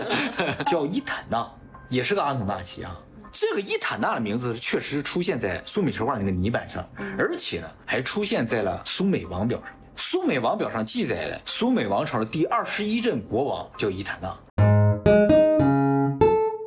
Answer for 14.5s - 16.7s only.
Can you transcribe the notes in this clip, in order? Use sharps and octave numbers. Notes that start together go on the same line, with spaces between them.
G#2
G#3
D#4
C#3
A4